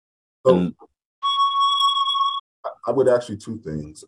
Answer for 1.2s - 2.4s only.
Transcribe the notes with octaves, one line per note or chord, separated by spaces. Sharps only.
C#6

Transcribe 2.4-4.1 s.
I would ask you two things.